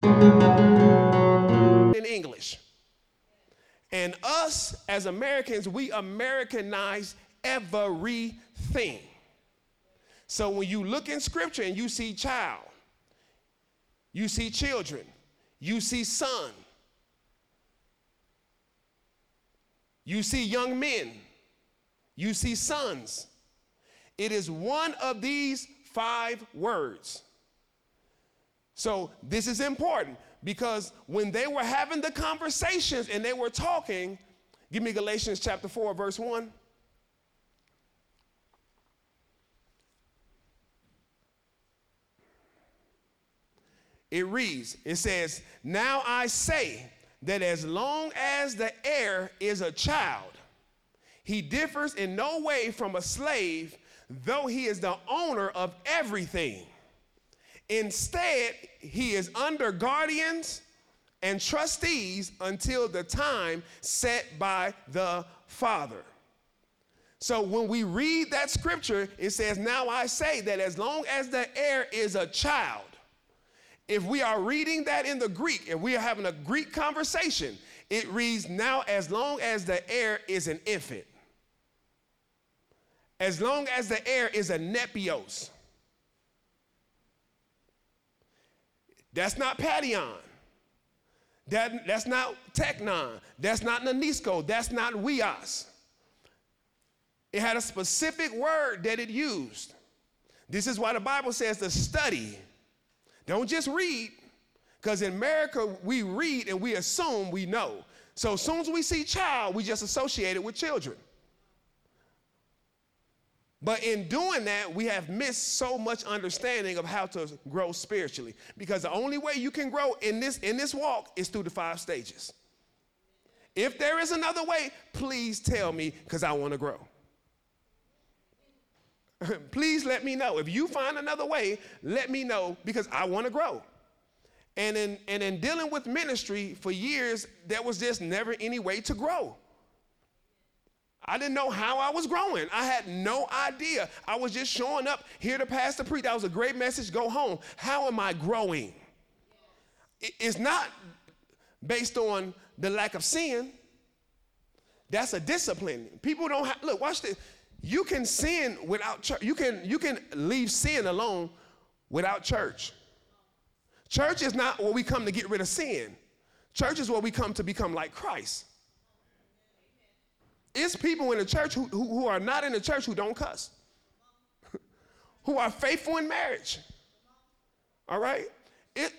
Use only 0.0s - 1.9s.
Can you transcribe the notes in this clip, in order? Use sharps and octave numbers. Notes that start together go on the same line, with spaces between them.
B2 F#3 G#3
G#3
F#3
G#3
B2 F#3
F#3
A#2 F#3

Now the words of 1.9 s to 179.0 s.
in English. And us as Americans, we Americanize everything. So when you look in scripture and you see child, you see children, you see son, you see young men, you see sons. It is one of these five words. So this is important because when they were having the conversations and they were talking, give me Galatians chapter 4, verse 1. It reads, it says, Now I say that as long as the heir is a child, he differs in no way from a slave though he is the owner of everything. Instead, he is under guardians and trustees until the time set by the Father. So when we read that scripture, it says, Now I say that as long as the heir is a child, if we are reading that in the Greek if we are having a Greek conversation, it reads, Now as long as the heir is an infant as long as the heir is a nepios. That's not paidion. That, that's not Teknon. That's not nanisko. That's not weos. It had a specific word that it used. This is why the Bible says to study. Don't just read, because in America, we read and we assume we know. So as soon as we see child, we just associate it with children. But in doing that, we have missed so much understanding of how to grow spiritually. Because the only way you can grow in this, in this walk is through the five stages. If there is another way, please tell me because I want to grow. please let me know. If you find another way, let me know because I want to grow. And in, and in dealing with ministry for years, there was just never any way to grow. I didn't know how I was growing. I had no idea. I was just showing up here to pastor preach. That was a great message. Go home. How am I growing? It's not based on the lack of sin. That's a discipline. People don't have, look, watch this. You can sin without church. You can, you can leave sin alone without church. Church is not where we come to get rid of sin. Church is where we come to become like Christ. It's people in the church who, who, who are not in the church who don't cuss, who are faithful in marriage. All right? It,